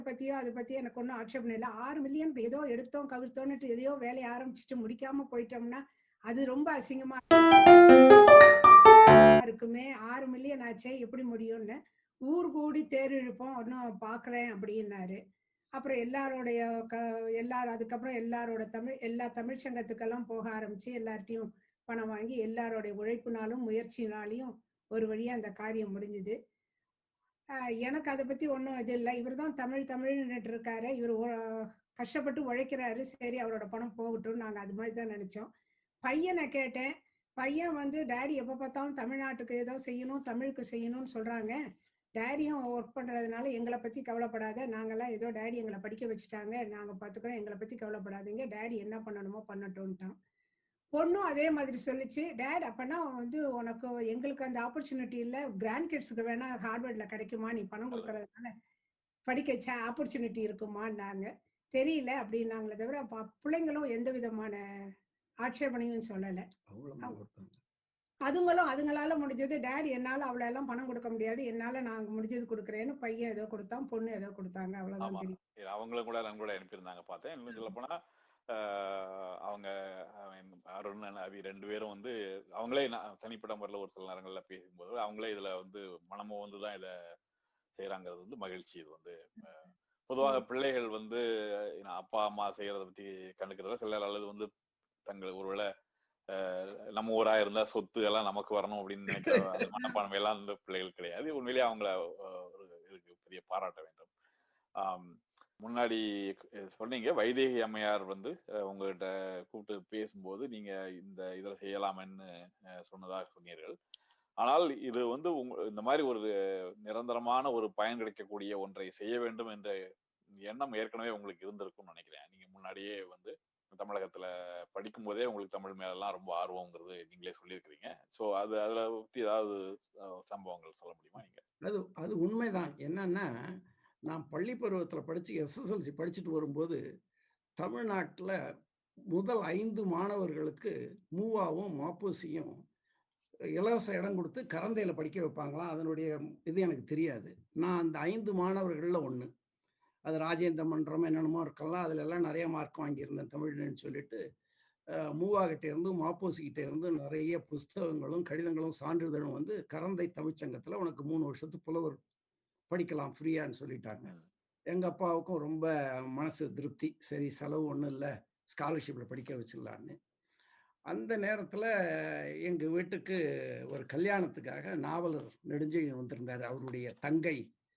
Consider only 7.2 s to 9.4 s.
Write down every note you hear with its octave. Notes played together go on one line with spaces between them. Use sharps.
E4
G5
F4
C4
G#4
D5
A#6
D6
A4
D2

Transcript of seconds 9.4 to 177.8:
இருக்குமே. ஆறு மில்லியன் ஆச்சே எப்படி முடியும்னு. ஊர் கூடி தேர் இழுப்போம் ஒன்றும் பார்க்கறேன் அப்படின்னாரு. அப்புறம் எல்லாரோடைய க எல்லாரும் அதுக்கப்புறம் எல்லாரோட தமிழ் எல்லா தமிழ் சங்கத்துக்கெல்லாம் போக ஆரம்பிச்சு எல்லார்ட்டையும் பணம் வாங்கி எல்லாரோடைய உழைப்புனாலும் முயற்சினாலையும் ஒரு வழியா அந்த காரியம் முடிஞ்சுது. எனக்கு அதை பத்தி ஒன்றும் இது இல்லை. இவர் தான் தமிழ் தமிழ்னுட்டு இருக்காரு. இவர் கஷ்டப்பட்டு உழைக்கிறாரு. சரி அவரோட பணம் போகட்டும் நாங்க அது மாதிரி தான் நினைச்சோம். பையனை கேட்டேன். பையன் வந்து டேடி எப்போ பார்த்தாலும் தமிழ்நாட்டுக்கு ஏதோ செய்யணும் தமிழுக்கு செய்யணும்னு சொல்றாங்க. டேடியும் ஒர்க் பண்றதுனால எங்களை பத்தி கவலைப்படாத. நாங்கெல்லாம் ஏதோ டேடி எங்களை படிக்க வச்சுட்டாங்க. நாங்க பாத்துக்கிறோம். எங்களை பத்தி கவலைப்படாதீங்க. டேடி என்ன பண்ணணுமோ பண்ணட்டும்ட்டான். பொண்ணும் அதே மாதிரி சொல்லிச்சு டேட் அப்பனா வந்து உனக்கு எங்களுக்கு அந்த ஆப்பர்ச்சுனிட்டி இல்ல. கிராண்ட் கிட்ஸுக்கு வேணா ஹார்வர்ட்ல கிடைக்குமா? நீ பணம் கொடுக்கறதுனால படிக்க ஆப்பர்ச்சுனிட்டி இருக்குமான்னாங்க. தெரியல அப்படின்னாங்களே தவிர பிள்ளைங்களும் எந்த விதமான ஆட்சேபனையும் சொல்லல. அதுங்களும் அதுங்களால முடிஞ்சது டேடி என்னால அவ்வளவு எல்லாம் பணம் கொடுக்க முடியாது. என்னால நாங்க முடிஞ்சது கொடுக்குறேன்னு பையன் ஏதோ கொடுத்தான் பொண்ணு ஏதோ கொடுத்தாங்க. அவ்வளவுதான். தெரியும். அவங்களும் கூட நன்கொடை அனுப்பியிருந்தாங்க பார்த்தேன். சொல்ல போனா அவங்க அருண் அபி ரெண்டு பேரும் வந்து அவங்களே தனிப்பட்ட முறையில் ஒரு சில நேரங்கள்ல பேசும்போது அவங்களே இதுல வந்து மனமும் வந்து தான் இதை செய்யறாங்கிறது வந்து மகிழ்ச்சி. இது வந்து பொதுவாக பிள்ளைகள் வந்து அப்பா அம்மா செய்யறத பத்தி கண்டுக்கிறத சிலர் அல்லது வந்து தங்களுக்கு ஒருவேளை நம்ம ஊரா இருந்தா சொத்து எல்லாம் நமக்கு வரணும் அப்படின்னு நினைக்கிற மனப்பான்மை எல்லாம் இந்த பிள்ளைகள் கிடையாது. உண்மையிலேயே அவங்கள ஒரு இதுக்கு பெரிய பாராட்ட வேண்டும். ஆம், முன்னாடி சொன்னீங்க வைதேகி அம்மையார் வந்து உங்கள்கிட்ட உங்ககிட்ட கூப்பிட்டு பேசும்போது நீங்க இந்த இதில் செய்யலாமன்னு சொன்னதாக சொன்னீர்கள். ஆனால் இது வந்து உங்க இந்த மாதிரி ஒரு நிரந்தரமான ஒரு பயன் கிடைக்கக்கூடிய ஒன்றை செய்ய வேண்டும் என்ற எண்ணம் ஏற்கனவே உங்களுக்கு இருந்திருக்கும்னு நினைக்கிறேன். நீங்க முன்னாடியே வந்து தமிழகத்துல படிக்கும் போதே உங்களுக்கு தமிழ் மேலெல்லாம் ரொம்ப ஆர்வங்கிறது நீங்களே சொல்லியிருக்கிறீங்க. ஸோ அது அதுல பத்தி ஏதாவது சம்பவங்கள் சொல்ல முடியுமா நீங்க? அது அது உண்மைதான். என்னன்னா நான் பள்ளி பருவத்தில் படித்து எஸ்எஸ்எல்சி படிச்சுட்டு வரும்போது தமிழ்நாட்டில் முதல் ஐந்து மாணவர்களுக்கு மூவாவும் மாப்பூசியும் இலவச இடம் கொடுத்து கரந்தையில் படிக்க வைப்பாங்களாம். அதனுடைய இது எனக்கு தெரியாது. நான் அந்த ஐந்து மாணவர்களில் ஒன்று அது ராஜேந்திர மன்றம் என்னென்னமோ இருக்கலாம். அதில் எல்லாம் நிறைய மார்க் வாங்கியிருந்தேன் தமிழ்னு சொல்லிட்டு அஹ், மூவாகிட்ட இருந்து மாப்போசிக்கிட்ட இருந்து நிறைய புஸ்தகங்களும் கடிதங்களும் சான்றிதழும் வந்து கரந்தை தமிழ்ச்சங்கத்தில் உனக்கு மூணு வருஷத்து புலவர் படிக்கலாம் ஃப்ரீயான்னு சொல்லிட்டாங்க. எங்கள் அப்பாவுக்கும் ரொம்ப மனசு திருப்தி. சரி செலவு ஒன்றும் இல்லை ஸ்காலர்ஷிப்பில் படிக்க வச்சிடலான்னு. அந்த நேரத்தில் எங்கள் வீட்டுக்கு ஒரு கல்யாணத்துக்காக நாவலர் நெடுஞ்செழியன் வந்திருந்தார். அவருடைய தங்கை